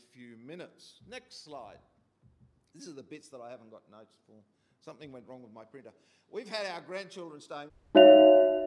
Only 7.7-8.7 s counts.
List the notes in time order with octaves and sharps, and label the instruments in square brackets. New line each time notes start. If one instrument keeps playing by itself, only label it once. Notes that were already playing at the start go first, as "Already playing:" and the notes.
[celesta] D#4 F#4 C#5 E5 F5 F7